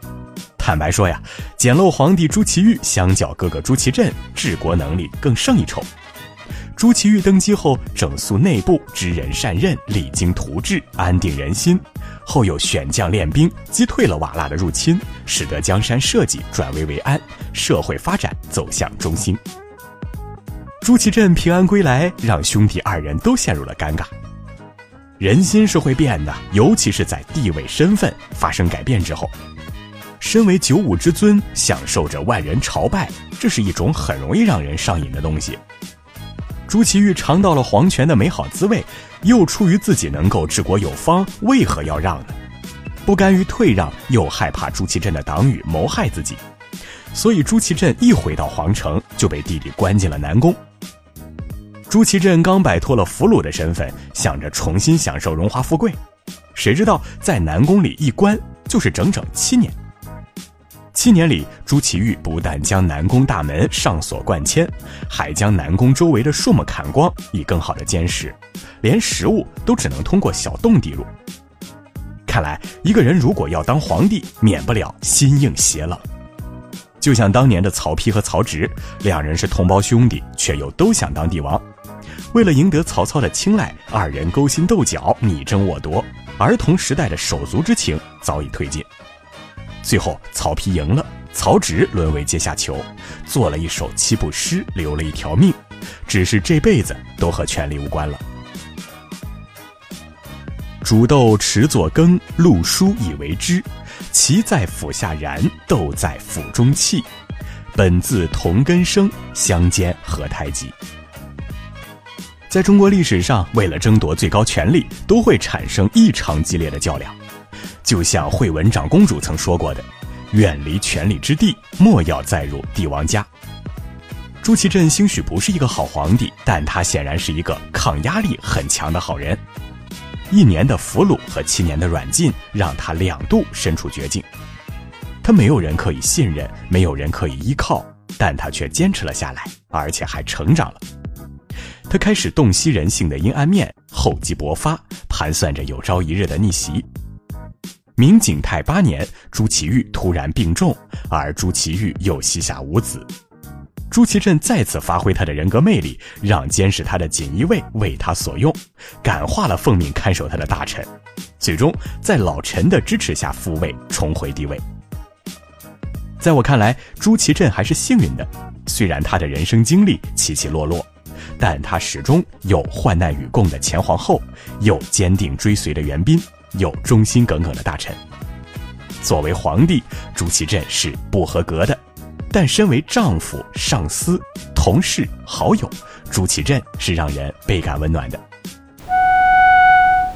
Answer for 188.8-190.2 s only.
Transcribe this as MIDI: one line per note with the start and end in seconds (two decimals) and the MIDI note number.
188.90 190.10 78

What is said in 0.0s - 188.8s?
坦白说呀，简陋皇帝朱祁钰相较哥哥朱祁镇，治国能力更胜一筹。朱祁钰登基后，整肃内部，知人善任，励精图治，安定人心。后又选将练兵，击退了瓦剌的入侵，使得江山社稷转危为安，社会发展走向中兴。朱祁镇平安归来，让兄弟二人都陷入了尴尬。人心是会变的，尤其是在地位身份发生改变之后。身为九五之尊，享受着万人朝拜，这是一种很容易让人上瘾的东西。朱祁钰尝到了皇权的美好滋味，又出于自己能够治国有方，为何要让呢？不甘于退让，又害怕朱祁镇的党羽谋害自己，所以朱祁镇一回到皇城就被弟弟关进了南宫。朱祁镇刚摆脱了俘虏的身份，想着重新享受荣华富贵，谁知道在南宫里一关就是整整七年。七年里，朱祁钰不但将南宫大门上锁灌铅，还将南宫周围的树木砍光，以更好的监视，连食物都只能通过小洞滴入。看来，一个人如果要当皇帝，免不了心硬邪冷。就像当年的曹丕和曹植，两人是同胞兄弟，却又都想当帝王。为了赢得曹操的青睐，二人勾心斗角，你争我夺，儿童时代的手足之情早已褪尽。最后，曹丕赢了，曹植沦为阶下囚，做了一首七步诗，留了一条命，只是这辈子都和权力无关了。煮豆持作羹，漉菽以为汁。萁在釜下燃，豆在釜中泣。本自同根生，相煎何太急。在中国历史上，为了争夺最高权力，都会产生异常激烈的较量。就像惠文长公主曾说过的：“远离权力之地，莫要再入帝王家。”朱祁镇兴许不是一个好皇帝，但他显然是一个抗压力很强的好人。一年的俘虏和七年的软禁，让他两度身处绝境。他没有人可以信任，没有人可以依靠，但他却坚持了下来，而且还成长了。他开始洞悉人性的阴暗面，厚积薄发，盘算着有朝一日的逆袭。明景泰八年，朱祁钰突然病重，而朱祁钰又膝下无子。朱祁镇再次发挥他的人格魅力，让监视他的锦衣卫为他所用，感化了奉命看守他的大臣，最终在老臣的支持下复位，重回帝位。在我看来，朱祁镇还是幸运的。虽然他的人生经历起起落落，但他始终有患难与共的前皇后，有坚定追随的元斌，有忠心耿耿的大臣。作为皇帝，朱祁镇是不合格的，但身为丈夫、上司、同事、好友，朱祁镇是让人倍感温暖的。